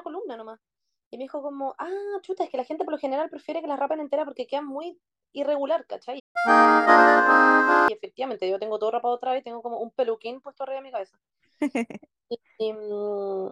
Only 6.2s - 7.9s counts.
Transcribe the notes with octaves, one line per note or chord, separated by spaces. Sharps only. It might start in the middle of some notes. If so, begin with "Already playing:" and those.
F5
A#3 D#4 G#4 G5
F5
A#3 D4 F4 G#4 D#5
C5
D5
C5
C4 D#4 G#4
D4 F4 G#4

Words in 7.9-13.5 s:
Y efectivamente, yo tengo todo rapado otra vez, tengo como un peluquín puesto arriba de mi cabeza. Y, y,